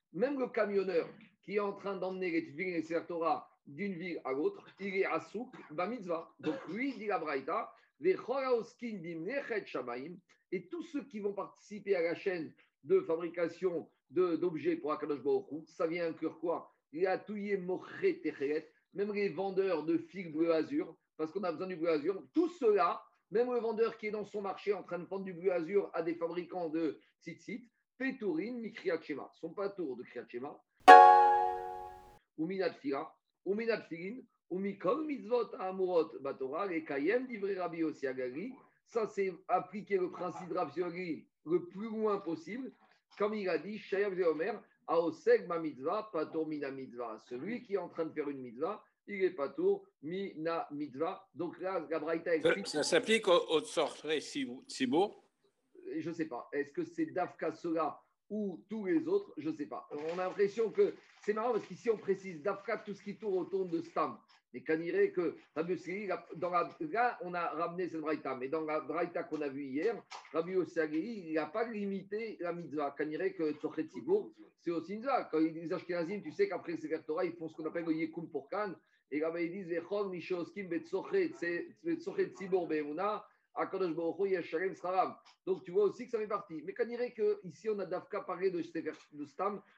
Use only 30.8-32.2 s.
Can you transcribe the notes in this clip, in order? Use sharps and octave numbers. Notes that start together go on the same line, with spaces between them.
F#4 A#4 C#5 G#5